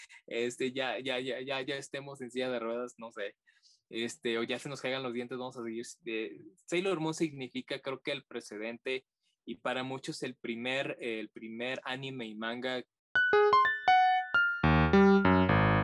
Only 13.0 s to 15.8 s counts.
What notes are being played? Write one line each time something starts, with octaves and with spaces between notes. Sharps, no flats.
F#6
G#4
C6
A6
F#5
F6
D#2
G3
F#2
G#1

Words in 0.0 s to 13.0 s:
este, ya, ya, ya, ya, ya estemos en silla de ruedas, no sé, este, o ya se nos caigan los dientes, vamos a seguir. Eh, Sailor Moon significa, creo que el precedente y para muchos el primer, el primer anime y manga